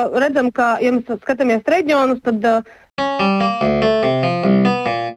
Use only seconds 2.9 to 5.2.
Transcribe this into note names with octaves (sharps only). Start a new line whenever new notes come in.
C#4
G3
A#3
D2
A3
C3
F3
C2
B3
A#2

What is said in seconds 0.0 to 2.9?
redzam, ka, ja mēs skatāmies reģionus, tad uh,